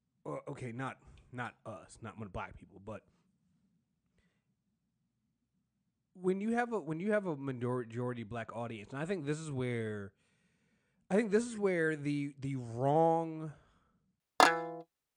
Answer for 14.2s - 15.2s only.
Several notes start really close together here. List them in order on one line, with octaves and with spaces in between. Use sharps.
F4 E4 E3